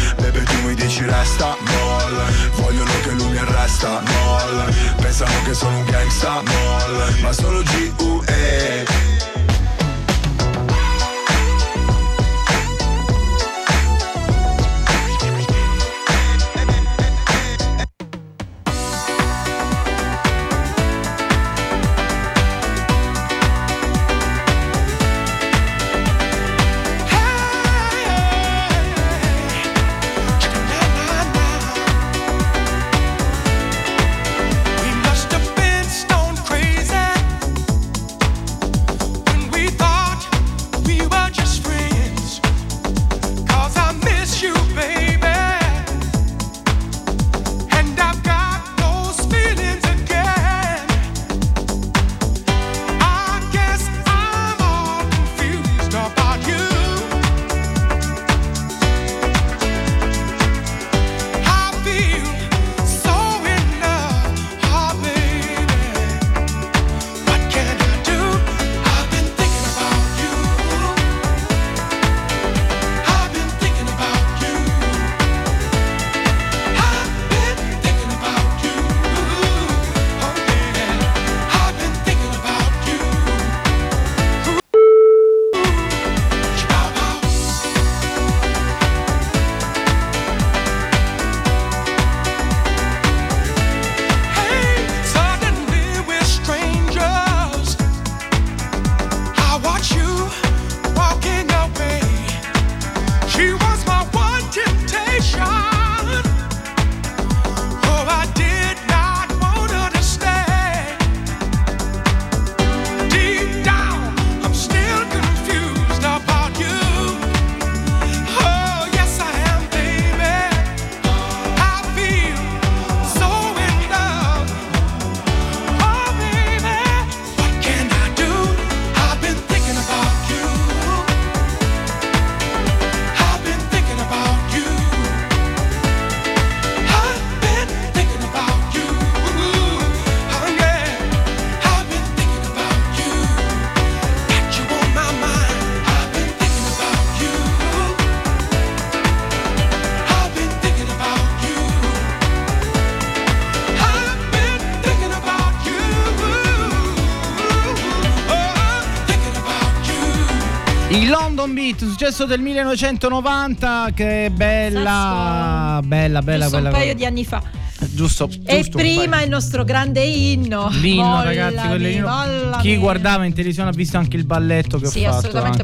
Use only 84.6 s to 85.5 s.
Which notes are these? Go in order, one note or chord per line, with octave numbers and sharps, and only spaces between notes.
A4